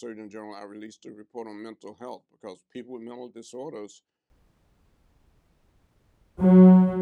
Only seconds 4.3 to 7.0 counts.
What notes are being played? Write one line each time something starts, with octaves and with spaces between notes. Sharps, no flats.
F#3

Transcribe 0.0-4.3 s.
Surgeon General, I released a report on mental health because people with mental disorders